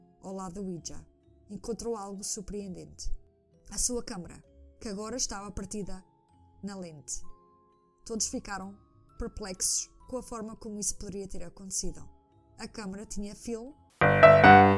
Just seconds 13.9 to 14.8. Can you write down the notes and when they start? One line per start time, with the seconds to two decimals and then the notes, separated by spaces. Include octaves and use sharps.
14.01 G1
14.23 G1 E5
14.44 G2 F#5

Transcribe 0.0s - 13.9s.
ao lado do Ouija. Encontrou algo surpreendente a sua câmara, que agora estava partida na lente. Todos ficaram perplexos com a forma como isso poderia ter acontecido. A câmara tinha filme,